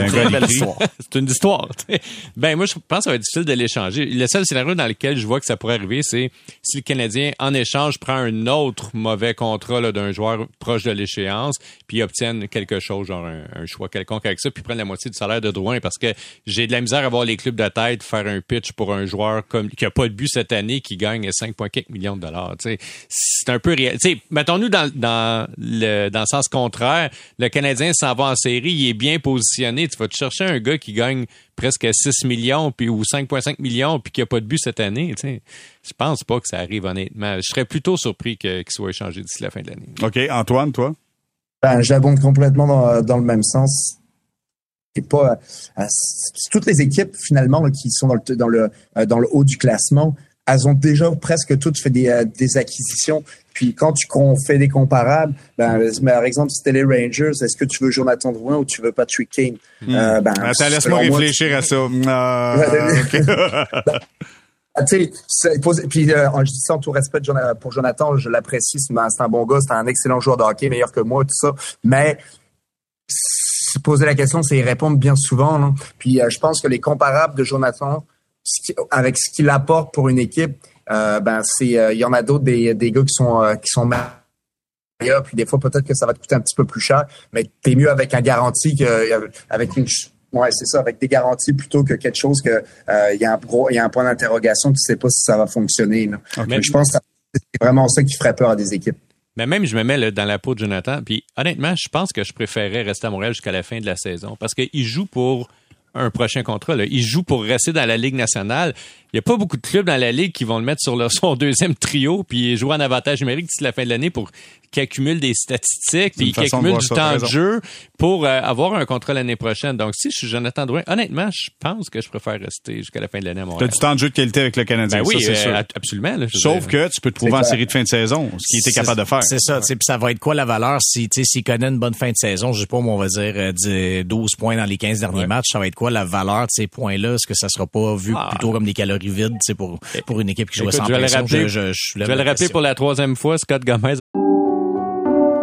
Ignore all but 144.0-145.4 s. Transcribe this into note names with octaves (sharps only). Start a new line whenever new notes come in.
G3 D4
F#4
F#4
D4